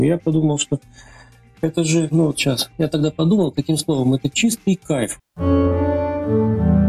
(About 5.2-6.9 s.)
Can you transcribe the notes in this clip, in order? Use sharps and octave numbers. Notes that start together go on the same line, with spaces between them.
F2 C#4
D4
A2 A3
E2 G3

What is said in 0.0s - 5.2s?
И я подумал, что это же, ну вот сейчас, я тогда подумал таким словом, это чистый кайф.